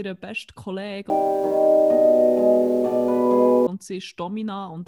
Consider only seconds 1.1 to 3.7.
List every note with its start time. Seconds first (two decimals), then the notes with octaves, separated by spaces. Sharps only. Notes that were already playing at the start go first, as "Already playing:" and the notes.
Already playing: C3 D#3 G3 G5
1.43 D#3 G3
1.90 B2 D#5
2.37 G#3
2.84 B2 D5
3.08 B4
3.31 G#3 G#4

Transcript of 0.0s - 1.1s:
ihren besten Kollegen